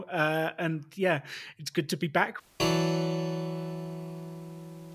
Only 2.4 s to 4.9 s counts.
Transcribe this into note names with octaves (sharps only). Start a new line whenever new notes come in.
E3 F#3 A4 C#5 D5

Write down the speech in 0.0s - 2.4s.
uh, and yeah, it's good to be back